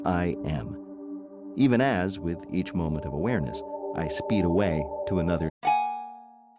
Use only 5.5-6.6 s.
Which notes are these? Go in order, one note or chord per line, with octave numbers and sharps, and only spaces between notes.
A#3 F#5 G#5